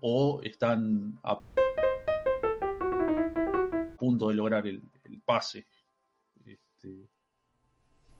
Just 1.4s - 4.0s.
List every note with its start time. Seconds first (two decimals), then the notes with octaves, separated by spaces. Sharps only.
1.57 C5
1.78 D#5
1.83 C5
2.08 D#5
2.26 C5
2.43 A4
2.62 G4
2.81 F#4
2.92 F#4
2.99 E4
3.08 D#4
3.17 E4
3.36 E4
3.47 G4
3.54 F#4
3.72 E4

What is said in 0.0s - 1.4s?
o están a